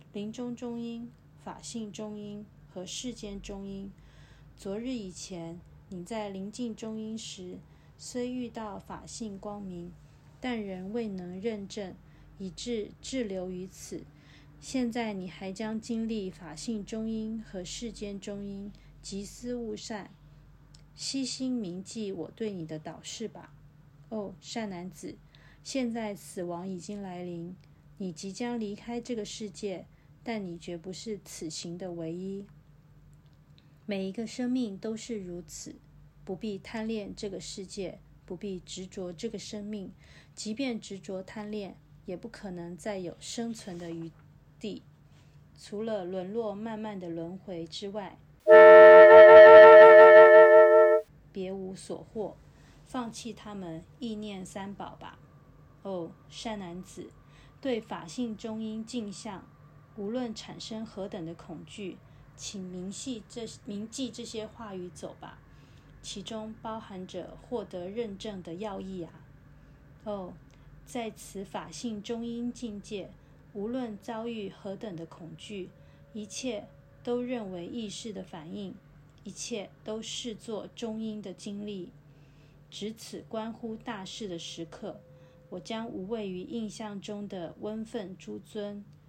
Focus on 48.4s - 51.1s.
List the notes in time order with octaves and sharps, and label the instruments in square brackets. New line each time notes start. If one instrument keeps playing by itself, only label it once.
[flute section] F4 A4 D#5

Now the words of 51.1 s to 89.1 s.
别无所获，放弃他们，意念三宝吧。哦，善男子，对法性中阴镜像，无论产生何等的恐惧，请铭记这铭记这些话语走吧，其中包含着获得认证的要义啊。哦，在此法性中阴境界，无论遭遇何等的恐惧，一切都认为意识的反应。一切都视作中阴的经历，值此关乎大事的时刻，我将无畏于印象中的温愤诸尊，